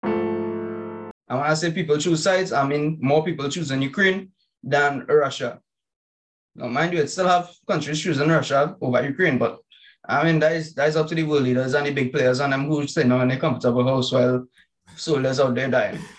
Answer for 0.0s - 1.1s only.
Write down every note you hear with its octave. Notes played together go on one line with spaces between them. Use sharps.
G#2 F3 A3